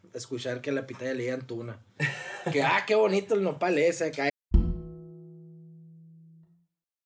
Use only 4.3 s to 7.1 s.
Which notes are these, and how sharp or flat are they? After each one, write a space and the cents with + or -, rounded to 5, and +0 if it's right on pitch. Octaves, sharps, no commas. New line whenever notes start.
E3 -20 F4 +35